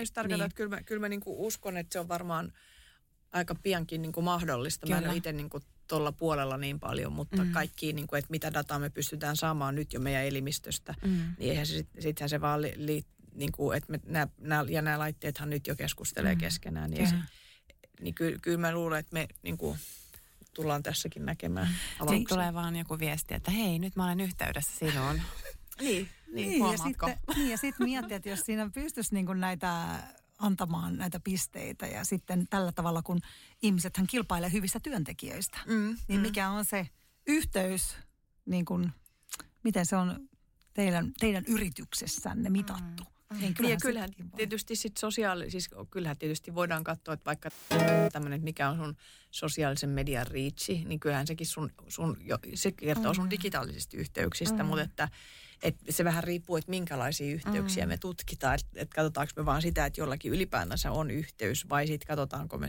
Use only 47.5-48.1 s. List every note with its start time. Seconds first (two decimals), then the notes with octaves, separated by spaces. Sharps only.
47.71 E3 G#3 D#4 G#4
47.79 A#4
47.88 G#4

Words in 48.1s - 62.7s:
tämmöinen, mikä on sun sosiaalisen median riitsi, niin kyllähän sekin sun, sun se kertoo sun mm. digitaalisista yhteyksistä, mm. mutta että että se vähän riippuu, että minkälaisia yhteyksiä mm. me tutkitaan. Että et katsotaanko me vaan sitä, että jollakin ylipäätänsä on yhteys vai sitten katsotaanko me